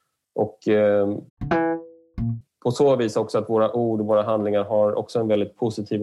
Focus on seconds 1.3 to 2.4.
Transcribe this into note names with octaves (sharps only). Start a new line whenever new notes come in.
D3
E3
A#2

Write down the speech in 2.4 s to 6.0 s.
på så vis också att våra ord och våra handlingar har också en väldigt positiv